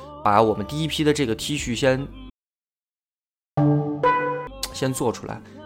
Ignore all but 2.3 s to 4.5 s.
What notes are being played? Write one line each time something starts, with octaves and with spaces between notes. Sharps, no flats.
D3
B4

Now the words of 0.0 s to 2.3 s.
把我们第一批的这个 T 恤先